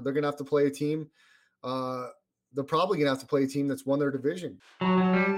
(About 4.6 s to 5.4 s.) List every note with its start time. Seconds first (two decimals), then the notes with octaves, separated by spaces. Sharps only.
4.81 F#3 B5
4.85 A5
4.98 F#3
5.13 G3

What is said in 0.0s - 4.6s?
They're going to have to play a team uh, they're probably going to have to play a team that's won their division.